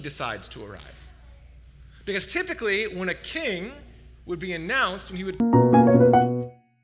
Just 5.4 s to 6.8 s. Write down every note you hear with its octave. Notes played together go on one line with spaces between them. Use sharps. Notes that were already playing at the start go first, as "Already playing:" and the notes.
Already playing: A#3
B2 A#5
A#3 G#5
C#5
B2
B4
F#5